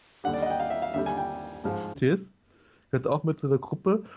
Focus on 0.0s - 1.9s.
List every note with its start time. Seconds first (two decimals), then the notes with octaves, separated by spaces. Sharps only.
0.24 D#2 D3 G3 F#5
0.34 D5
0.42 D#5
0.46 F#5
0.50 G5
0.60 F5
0.70 E5
0.82 F5
0.94 D#2 D3 G3 E5
1.06 G#5
1.17 G5
1.64 G#2 F3 G#3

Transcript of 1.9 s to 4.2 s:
Tails, gehört auch mit zu der Gruppe